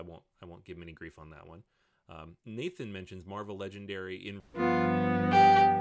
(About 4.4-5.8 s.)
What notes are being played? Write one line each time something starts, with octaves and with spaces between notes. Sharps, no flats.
G2 F3 B3 F4
G4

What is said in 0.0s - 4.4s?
won't I won't give him any grief on that one. Um, Nathan mentions Marvel Legendary in